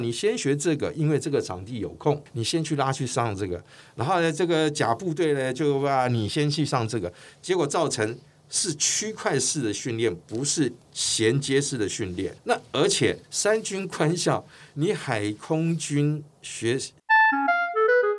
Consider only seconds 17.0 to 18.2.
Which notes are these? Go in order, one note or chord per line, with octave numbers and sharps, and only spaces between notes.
A5
C#4
F5
A4
B4
G#4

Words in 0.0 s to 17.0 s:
你先学这个，因为这个场地有空，你先先去拉去上这个，然后。呢这个假部队呢，就把你先去上这个，结果造成是区块式的训练，不是衔接式的训练。那而且三军官校，你海空军学